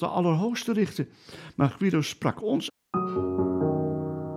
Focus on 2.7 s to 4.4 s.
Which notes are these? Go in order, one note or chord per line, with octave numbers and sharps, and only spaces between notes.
F#3 D#6
F#2
F#2
D#3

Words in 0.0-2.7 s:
de Allerhoogste richten. Maar Guido sprak ons